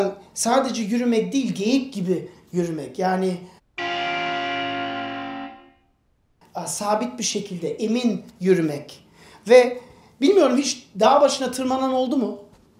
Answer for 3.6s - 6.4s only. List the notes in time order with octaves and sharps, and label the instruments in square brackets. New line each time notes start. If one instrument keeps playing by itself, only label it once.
[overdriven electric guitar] C#4 G4 [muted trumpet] F4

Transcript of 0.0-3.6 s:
sadece yürümek değil geyik gibi yürümek. Yani